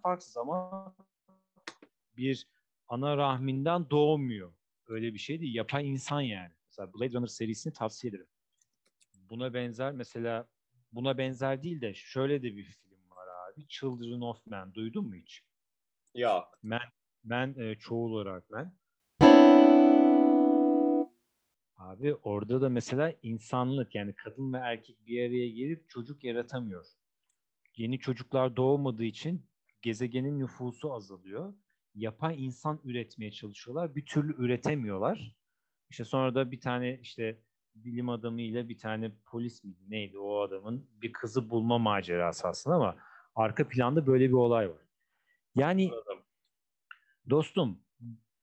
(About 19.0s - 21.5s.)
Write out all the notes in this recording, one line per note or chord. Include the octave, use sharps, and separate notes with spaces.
B3 C4 D4 E4 C#5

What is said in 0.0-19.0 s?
farksız ama bir ana rahminden doğmuyor. Öyle bir şey değil. Yapay insan yani. Mesela Blade Runner serisini tavsiye ederim. Buna benzer mesela buna benzer değil de şöyle de bir film var abi. Children of Men. Duydun mu hiç? Yok. Men, men e, çoğul olarak men.